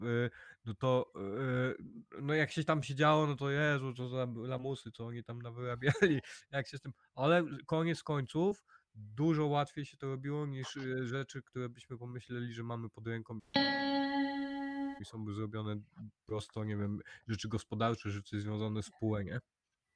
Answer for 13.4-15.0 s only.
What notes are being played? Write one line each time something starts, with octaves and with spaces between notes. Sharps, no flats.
C#4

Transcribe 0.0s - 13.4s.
E, no to e, no jak się tam siedziało, no to Jezu, co za lamusy, co oni tam nawyrabiali, jak się z tym, ale koniec końców dużo łatwiej się to robiło niż e, rzeczy, które byśmy pomyśleli, że mamy pod ręką